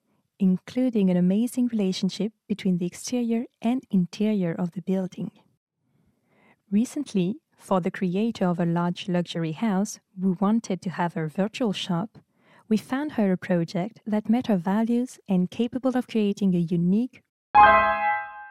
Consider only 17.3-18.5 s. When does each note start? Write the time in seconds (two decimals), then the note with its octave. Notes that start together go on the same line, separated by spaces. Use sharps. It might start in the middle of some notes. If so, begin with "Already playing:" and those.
17.55 G#5
17.57 C6
17.60 D#6
17.63 G6
17.66 E5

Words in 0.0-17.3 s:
including an amazing relationship between the exterior and interior of the building. Recently, for the creator of a large luxury house who wanted to have a virtual shop, we found her a project that met her values and capable of creating a unique